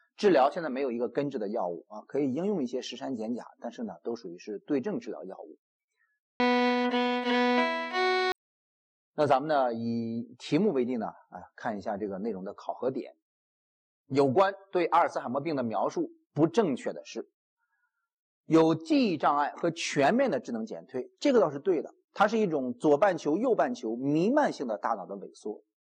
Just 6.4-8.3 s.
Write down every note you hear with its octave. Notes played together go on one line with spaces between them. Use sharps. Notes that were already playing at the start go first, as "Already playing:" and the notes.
Already playing: B3
B3
B3
E4
F#4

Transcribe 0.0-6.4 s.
治疗现在没有一个根治的药物啊，可以应用一些石山碱钾，但是呢，都属于是对症治疗药物。